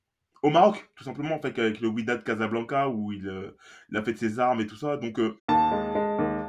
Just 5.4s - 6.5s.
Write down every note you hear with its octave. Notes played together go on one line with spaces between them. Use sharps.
D#2 A5
G#3
G#3
D#2